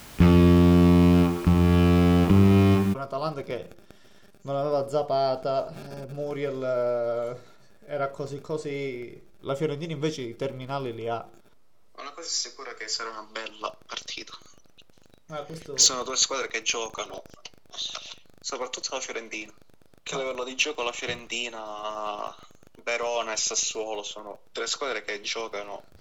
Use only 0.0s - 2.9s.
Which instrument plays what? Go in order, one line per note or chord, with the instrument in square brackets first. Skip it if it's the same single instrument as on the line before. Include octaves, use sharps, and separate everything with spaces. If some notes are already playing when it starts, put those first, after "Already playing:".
[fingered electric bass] F2
F2
G2